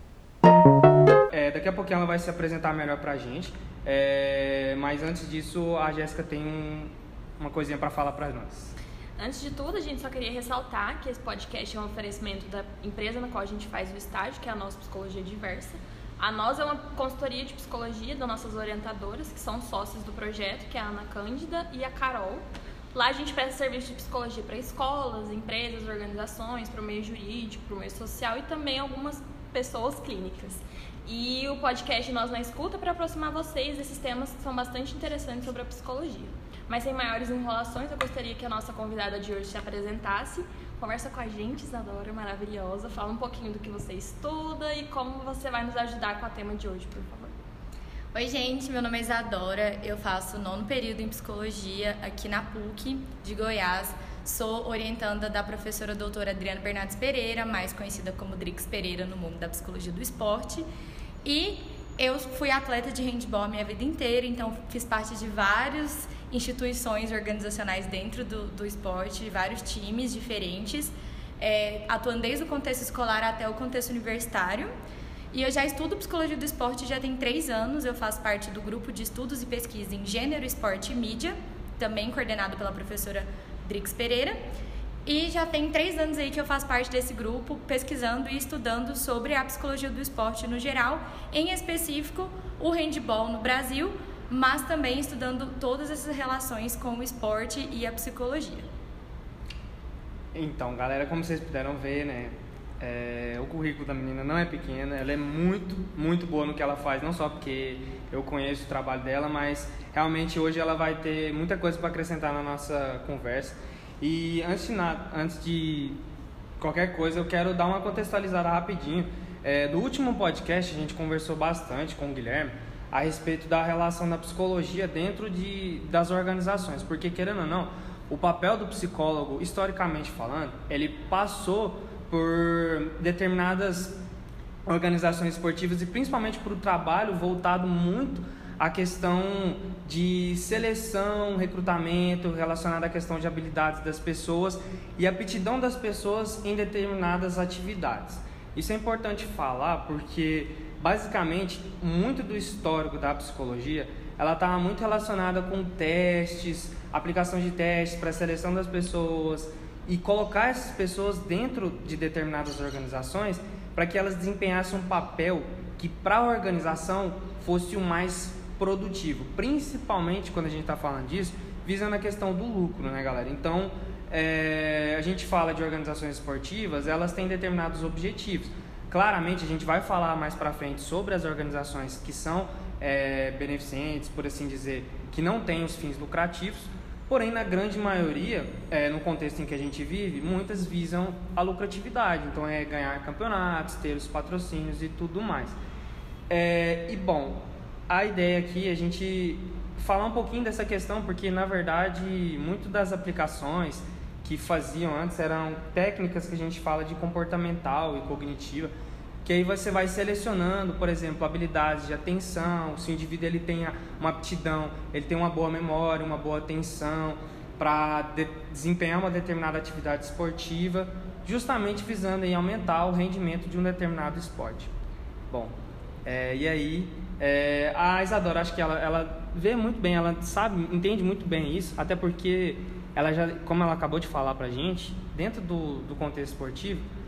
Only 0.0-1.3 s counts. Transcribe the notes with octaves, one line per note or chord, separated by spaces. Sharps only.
F3 D#5 A#5
C#3
D3 F#4 E5
G#4 C5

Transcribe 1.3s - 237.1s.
É, daqui a pouquinho ela vai se apresentar melhor para a gente, é, mas antes disso a Jéssica tem um, uma coisinha para falar para nós. Antes de tudo, a gente só queria ressaltar que esse podcast é um oferecimento da empresa na qual a gente faz o estágio, que é a nossa Psicologia Diversa. A nós é uma consultoria de psicologia das nossas orientadoras, que são sócios do projeto, que é a Ana Cândida e a Carol. Lá a gente presta serviço de psicologia para escolas, empresas, organizações, para o meio jurídico, para o meio social e também algumas pessoas clínicas. E o podcast Nós na Escuta para aproximar vocês desses temas que são bastante interessantes sobre a psicologia. Mas sem maiores enrolações, eu gostaria que a nossa convidada de hoje se apresentasse. Conversa com a gente, Isadora, maravilhosa. Fala um pouquinho do que você estuda e como você vai nos ajudar com o tema de hoje, por favor. Oi, gente, meu nome é Isadora, eu faço nono período em psicologia aqui na PUC de Goiás. Sou orientanda da professora doutora Adriana Bernardes Pereira, mais conhecida como Drix Pereira no mundo da psicologia do esporte. E eu fui atleta de handball a minha vida inteira, então fiz parte de várias instituições organizacionais dentro do, do esporte, vários times diferentes, é, atuando desde o contexto escolar até o contexto universitário. E eu já estudo psicologia do esporte já tem três anos. Eu faço parte do grupo de estudos e pesquisa em gênero, esporte e mídia, também coordenado pela professora Drix Pereira. E já tem três anos aí que eu faço parte desse grupo, pesquisando e estudando sobre a psicologia do esporte no geral, em específico o handball no Brasil, mas também estudando todas essas relações com o esporte e a psicologia. Então, galera, como vocês puderam ver, né, é, o currículo da menina não é pequeno, ela é muito, muito boa no que ela faz, não só porque eu conheço o trabalho dela, mas realmente hoje ela vai ter muita coisa para acrescentar na nossa conversa. E antes de, nada, antes de qualquer coisa, eu quero dar uma contextualizada rapidinho. É, do último podcast, a gente conversou bastante com o Guilherme a respeito da relação da psicologia dentro de, das organizações, porque querendo ou não, o papel do psicólogo, historicamente falando, ele passou por determinadas organizações esportivas e principalmente por o trabalho voltado muito à questão de seleção, recrutamento, relacionado à questão de habilidades das pessoas e aptidão das pessoas em determinadas atividades. Isso é importante falar porque basicamente muito do histórico da psicologia ela está muito relacionada com testes, aplicação de testes para seleção das pessoas, e colocar essas pessoas dentro de determinadas organizações para que elas desempenhassem um papel que para a organização fosse o mais produtivo, principalmente quando a gente está falando disso, visando a questão do lucro, né, galera? Então, é, a gente fala de organizações esportivas, elas têm determinados objetivos. Claramente, a gente vai falar mais para frente sobre as organizações que são é, beneficentes, por assim dizer, que não têm os fins lucrativos, Porém, na grande maioria, é, no contexto em que a gente vive, muitas visam a lucratividade. Então, é ganhar campeonatos, ter os patrocínios e tudo mais. É, e bom, a ideia aqui é a gente falar um pouquinho dessa questão, porque na verdade, muito das aplicações que faziam antes eram técnicas que a gente fala de comportamental e cognitiva que aí você vai selecionando, por exemplo, habilidades de atenção, se o indivíduo ele tenha uma aptidão, ele tem uma boa memória, uma boa atenção para de desempenhar uma determinada atividade esportiva, justamente visando em aumentar o rendimento de um determinado esporte. Bom, é, e aí é, a Isadora acho que ela, ela vê muito bem, ela sabe, entende muito bem isso, até porque ela já, como ela acabou de falar pra gente, dentro do, do contexto esportivo,